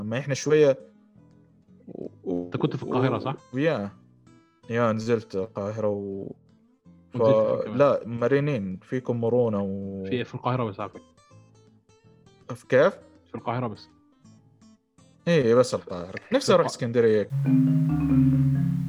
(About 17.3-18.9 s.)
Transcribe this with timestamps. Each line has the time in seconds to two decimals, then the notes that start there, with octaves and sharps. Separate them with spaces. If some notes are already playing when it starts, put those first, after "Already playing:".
Already playing: C#3
17.45 D#3 C4
17.68 D#3
17.89 D2 D4
18.00 C#4
18.10 C#3 C4
18.21 C#4
18.33 C#3
18.55 F3